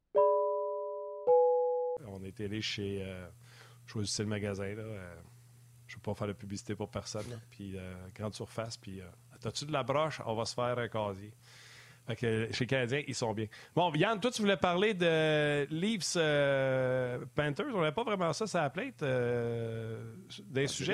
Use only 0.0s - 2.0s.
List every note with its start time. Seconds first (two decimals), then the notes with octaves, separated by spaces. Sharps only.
0.15 G#4 D5 B5
1.27 B4 G#5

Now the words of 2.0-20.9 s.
On est allé chez. Euh, choisissez le magasin. Là, euh, je ne veux pas faire de publicité pour personne. Puis, grande surface. Puis, as-tu de la broche? On va se faire un casier. Fait que chez les Canadiens, ils sont bien. Bon, Yann, toi, tu voulais parler de Leafs euh, Panthers. On n'avait pas vraiment ça, ça la plate euh, des sujets.